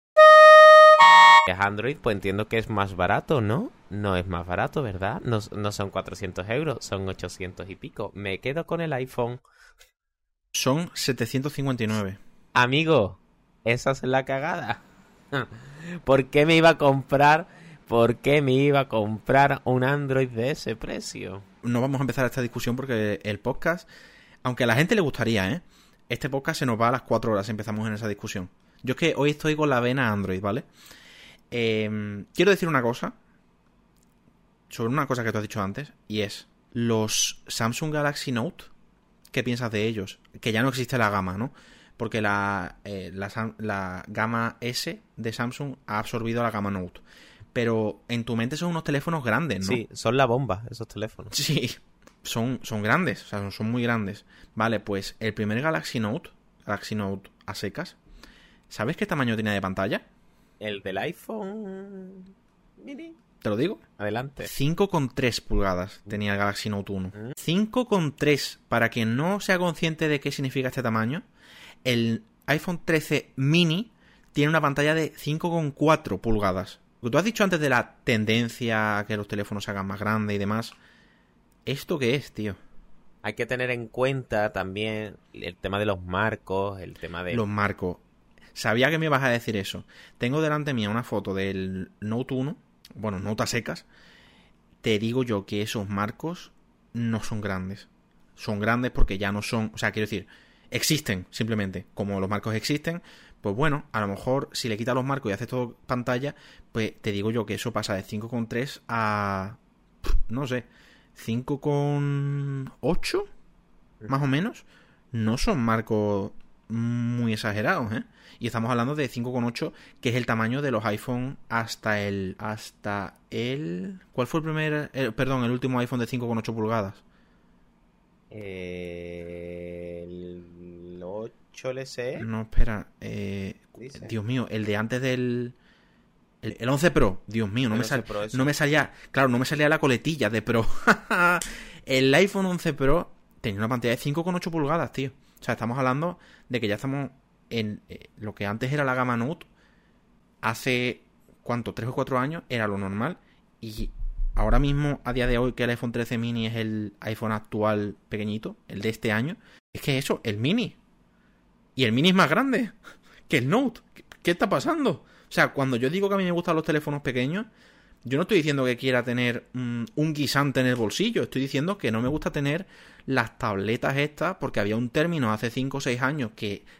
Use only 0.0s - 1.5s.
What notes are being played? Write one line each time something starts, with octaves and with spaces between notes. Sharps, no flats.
D#5
A#5 C#6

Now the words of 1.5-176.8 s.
es Android, pues entiendo que es más barato, ¿no? No es más barato, ¿verdad? No, son 400 euros, son 800 y pico. Me quedo con el iPhone. Son 759. Amigo, esa es la cagada. ¿Por qué me iba a comprar? ¿Por qué me iba a comprar un Android de ese precio? No vamos a empezar esta discusión porque el podcast, aunque a la gente le gustaría, ¿eh? este podcast se nos va a las 4 horas, empezamos en esa discusión. Yo es que hoy estoy con la vena Android, ¿vale? Em, quiero decir una cosa sobre una cosa que tú has dicho antes, y es los Samsung Galaxy Note, ¿qué piensas de ellos? Que ya no existe la gama, ¿no? Porque la, eh, la, la gama S de Samsung ha absorbido la gama Note. Pero en tu mente son unos teléfonos grandes, ¿no? Sí, son la bomba esos teléfonos. Sí, son, son grandes, o sea, son muy grandes. Vale, pues el primer Galaxy Note, Galaxy Note a secas, ¿sabes qué tamaño tenía de pantalla? El del iPhone mini. ¿Te lo digo? Adelante. 5,3 pulgadas tenía el Galaxy Note 1. 5,3. Para quien no sea consciente de qué significa este tamaño, el iPhone 13 mini tiene una pantalla de 5,4 pulgadas. Tú has dicho antes de la tendencia a que los teléfonos se hagan más grandes y demás. ¿Esto qué es, tío? Hay que tener en cuenta también el tema de los marcos, el tema de... Los marcos. Sabía que me ibas a decir eso. Tengo delante mía una foto del Note 1, bueno, Note a secas. Te digo yo que esos marcos no son grandes. Son grandes porque ya no son, o sea, quiero decir, existen simplemente. Como los marcos existen, pues bueno, a lo mejor si le quitas los marcos y haces todo pantalla, pues te digo yo que eso pasa de 5,3 a... no sé 5,8 más o menos, no son marcos muy exagerados, ¿eh? Y estamos hablando de 5,8, que es el tamaño de los iPhone hasta el hasta el ¿Cuál fue el primer perdón, el último iPhone de 5,8 pulgadas? el 8 LSE. No, espera, eh, Dios mío, el de antes del el, 11 Pro, Dios mío, no me, no me salía, claro, no me salía la coletilla de Pro. el iPhone 11 Pro tenía una pantalla de 5,8 pulgadas, tío. O sea, estamos hablando de que ya estamos en eh, lo que antes era la gama Note. Hace, ¿cuánto? 3 o 4 años era lo normal. Y ahora mismo, a día de hoy, que el iPhone 13 mini es el iPhone actual pequeñito, el de este año, es que eso, el mini. Y el mini es más grande que el Note. qué está pasando? O sea, cuando yo digo que a mí me gustan los teléfonos pequeños, Yo no estoy diciendo que quiera tener mm, un guisante en el bolsillo, estoy diciendo que no me gusta tener las tabletas estas, porque había un término hace 5 o 6 años que